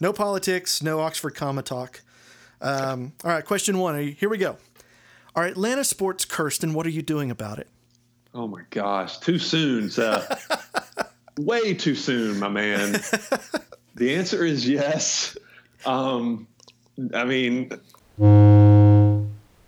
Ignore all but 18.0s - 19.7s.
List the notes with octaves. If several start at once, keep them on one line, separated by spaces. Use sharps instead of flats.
G#2